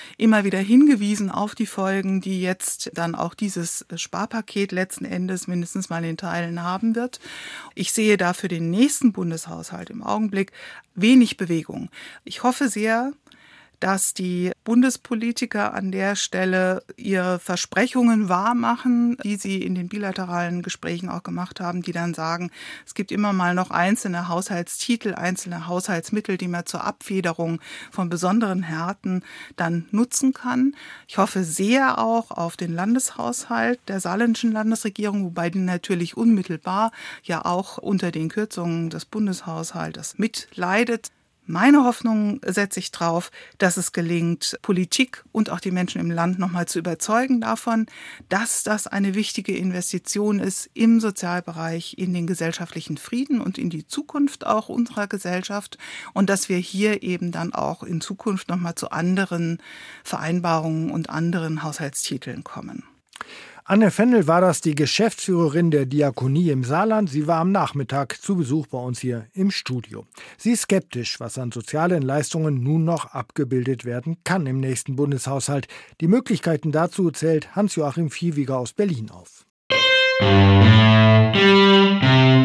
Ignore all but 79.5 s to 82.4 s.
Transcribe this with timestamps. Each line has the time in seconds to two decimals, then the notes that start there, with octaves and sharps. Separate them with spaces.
79.72 C5
80.22 G2
80.61 A2
81.35 G3
82.02 C3